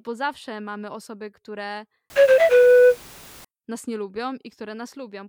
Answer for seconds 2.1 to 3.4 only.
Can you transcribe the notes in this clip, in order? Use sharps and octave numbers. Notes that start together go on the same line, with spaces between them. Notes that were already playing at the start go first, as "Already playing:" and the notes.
C#5
C5
E5
B4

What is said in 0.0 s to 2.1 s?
Bo zawsze mamy osoby, które